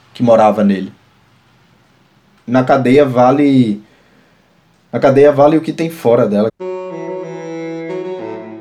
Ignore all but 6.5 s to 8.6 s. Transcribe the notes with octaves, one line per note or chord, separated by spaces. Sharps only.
F#3
E3
F#3
E3
F#3
F#3
A2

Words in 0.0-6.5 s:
que morava nele. Na cadeia vale... Na cadeia vale o que tem fora dela.